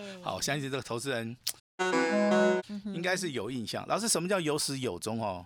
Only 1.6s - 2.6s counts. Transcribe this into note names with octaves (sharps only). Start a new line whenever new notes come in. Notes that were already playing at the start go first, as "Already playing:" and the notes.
F#3
E3 C4
G#3
F#3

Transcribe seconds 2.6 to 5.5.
应该是有印象。老师，什么叫有始有终哦？